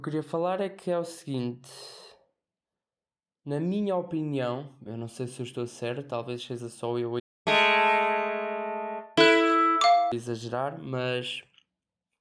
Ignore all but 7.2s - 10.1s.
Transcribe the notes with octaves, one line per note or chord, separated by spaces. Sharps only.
G#3 A3
E4 A4 F#6
F5 D6